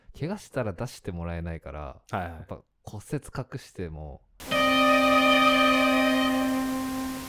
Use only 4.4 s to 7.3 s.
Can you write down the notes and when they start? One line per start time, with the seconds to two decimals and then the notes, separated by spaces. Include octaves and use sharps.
4.52 C4 D5 D#5